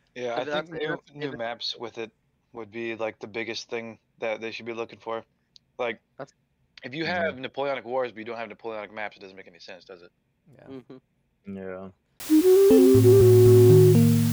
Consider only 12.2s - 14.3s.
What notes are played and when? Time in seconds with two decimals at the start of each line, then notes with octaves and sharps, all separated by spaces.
12.30 D#4
12.43 F#4
12.56 G4
12.70 C4 A4
12.78 F#4
12.87 G4
12.95 A2
13.03 F#4
13.12 G4
13.20 A2 F#4
13.46 A2
13.70 D#3
13.95 A#3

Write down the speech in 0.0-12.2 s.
Yeah, I If that's- think new, new maps with it would be like the biggest thing that they should be looking for. Like, That's- if you have Napoleonic Wars but you don't have Napoleonic maps, it doesn't make any sense, does it? yeah. hmm Yeah.